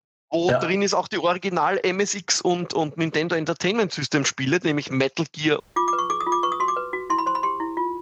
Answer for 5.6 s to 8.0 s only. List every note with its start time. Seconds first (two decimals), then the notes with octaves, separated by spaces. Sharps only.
5.76 F4 D6
5.88 D6
5.93 B4
5.98 C#6
6.10 G#4 D6
6.21 D#6
6.27 F4
6.32 D6
6.43 B4 C#6
6.52 D#6
6.60 F#4 C6
6.68 D6
6.76 B4
6.93 F#4
7.10 E4 C6
7.18 B5
7.26 C5 C6
7.35 B5
7.43 G4 C6
7.60 E4
7.77 F4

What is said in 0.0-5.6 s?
wo Ja. drin ist auch die Original MSX und, und Nintendo Entertainment System Spiele, nämlich Metal Gear